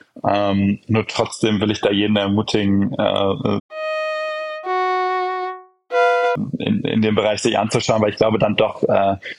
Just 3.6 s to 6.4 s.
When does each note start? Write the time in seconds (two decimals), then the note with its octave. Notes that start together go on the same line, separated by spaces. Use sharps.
3.74 D#5
4.66 F#4
5.92 B4 F5